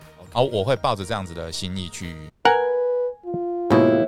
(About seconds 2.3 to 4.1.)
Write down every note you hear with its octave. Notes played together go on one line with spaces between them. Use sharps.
A#4 B4 F#5 G#5 A#5
F4
D#2 G#2 B2 E4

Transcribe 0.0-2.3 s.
然后我会抱着这样子的心意去